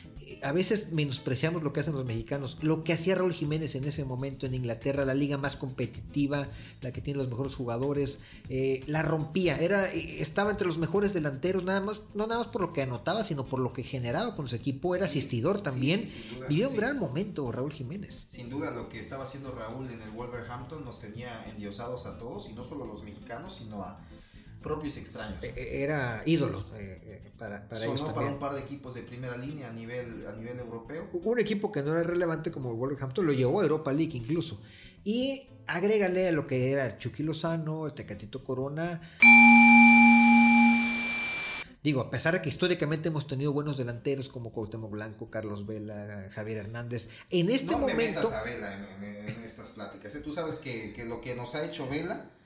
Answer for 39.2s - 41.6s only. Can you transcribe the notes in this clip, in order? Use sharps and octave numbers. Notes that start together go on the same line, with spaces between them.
A#3 G#5 D7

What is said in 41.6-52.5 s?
Digo, a pesar de que históricamente hemos tenido buenos delanteros como Cuauhtémoc Blanco, Carlos Vela, Javier Hernández. En este momento. Me metas a Vela en, estas pláticas. Tú sabes que, que lo que nos ha hecho Vela